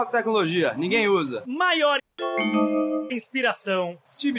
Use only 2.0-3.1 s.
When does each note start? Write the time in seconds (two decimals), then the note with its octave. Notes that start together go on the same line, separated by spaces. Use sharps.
2.19 F4 A4 C5 E5 G5 C#6
2.38 G#3 A3 D#4 A5
2.54 D#4 C5 D#5 E5 D6 D#6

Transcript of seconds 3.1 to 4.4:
inspiração? Steve